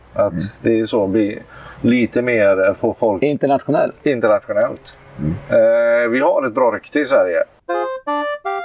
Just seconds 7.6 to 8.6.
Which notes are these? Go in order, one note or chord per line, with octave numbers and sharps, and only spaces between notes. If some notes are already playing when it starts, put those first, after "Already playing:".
F4 G#4 C5
D4 D5
G4 F5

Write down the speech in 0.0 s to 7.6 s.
Att det är så, bli lite mer, eh, få folk Internationell. internationellt. Eh, vi har ett bra rykte i Sverige.